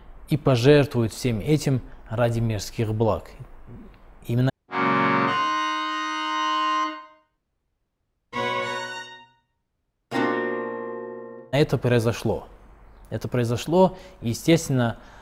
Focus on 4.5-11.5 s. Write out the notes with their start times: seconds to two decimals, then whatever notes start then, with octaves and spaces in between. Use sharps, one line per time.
4.71 A#2 C#3 F#3 G#3 A#3
5.27 D#4 A#5 C6 F#6
8.32 B2 B4 C#5 F#5 C6 C#6
8.61 A#5 F#6
10.11 B2 A#3 C4 D4 F4 F#4